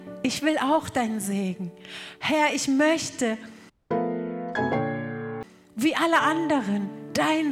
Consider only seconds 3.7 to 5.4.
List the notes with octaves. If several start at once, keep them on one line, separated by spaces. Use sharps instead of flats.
F3 A3 B3 A#4 B4 F5
F#2 C3 A3 B3 G#5 G#6
A#2 D3 C#5 G5 C7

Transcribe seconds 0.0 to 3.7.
ich will auch deinen Segen. Herr, ich möchte,